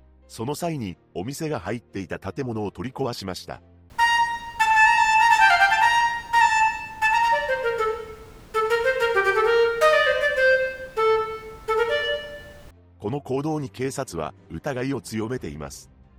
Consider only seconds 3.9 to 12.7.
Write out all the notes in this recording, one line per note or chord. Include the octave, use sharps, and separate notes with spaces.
A#5
A5
A5
A#5
A5
A#5
A5
G5
F5
G5
A5
A#5
A#5
A5
A5
A#5
A#5
D5
C5
A#4
A4
A4
A#4
C5
A#4
G4
G4
A4
A#4
D#5
D5
C5
D5
C5
A4
A4
A#4
D5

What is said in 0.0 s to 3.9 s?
その際にお店が入っていた建物を取り壊しました。